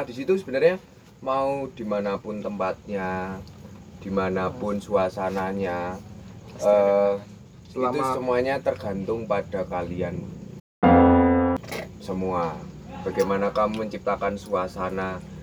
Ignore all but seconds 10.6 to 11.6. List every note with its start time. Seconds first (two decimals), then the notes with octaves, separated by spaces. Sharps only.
10.83 F2 B3 F5